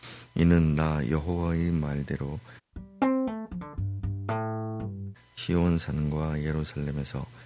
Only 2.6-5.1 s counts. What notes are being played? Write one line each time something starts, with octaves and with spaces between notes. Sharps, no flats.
G3
C4
A3
F3
D3
G2
G2
A2
G2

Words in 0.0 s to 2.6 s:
이는 나 여호와의 말대로